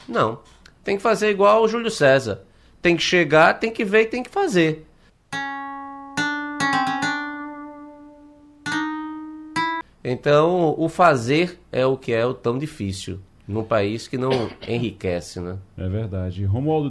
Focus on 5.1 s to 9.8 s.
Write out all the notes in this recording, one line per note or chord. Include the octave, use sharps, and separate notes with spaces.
C#4
D4
C#4
C4
C#4
D4
D4
D#4
E4